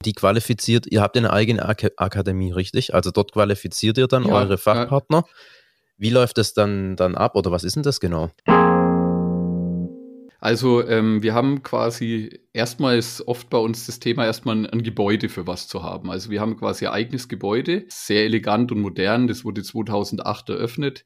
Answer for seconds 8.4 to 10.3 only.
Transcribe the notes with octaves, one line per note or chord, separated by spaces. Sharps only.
F2 A#3 C4 G#4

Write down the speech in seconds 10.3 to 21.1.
Also ähm, wir haben quasi erstmals oft bei uns das Thema erstmal ein, ein, Gebäude für was zu haben. Also wir haben quasi ein eigenes Gebäude, sehr elegant und modern. Das wurde 2008 eröffnet.